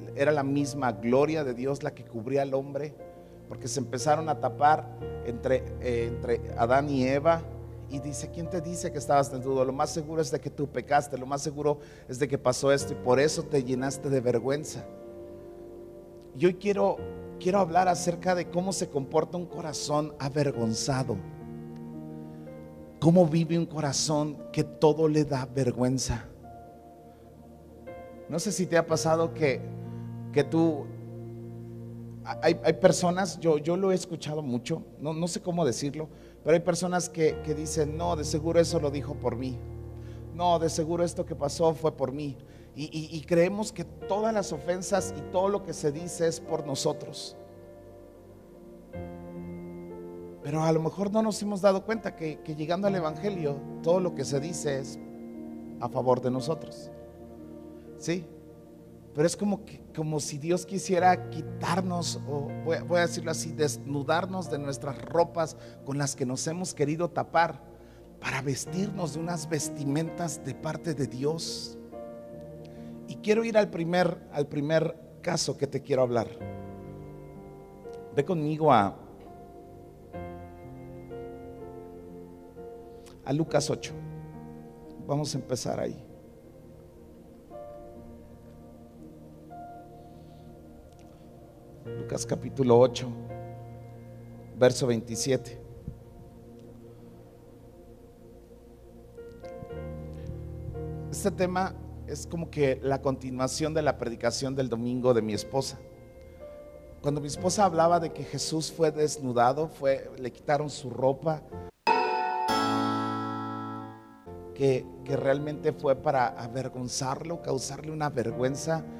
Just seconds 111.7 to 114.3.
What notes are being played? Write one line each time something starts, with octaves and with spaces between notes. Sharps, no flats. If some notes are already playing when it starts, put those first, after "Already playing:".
F#4 A4 B4 A5 A#5
A2 C#4 E5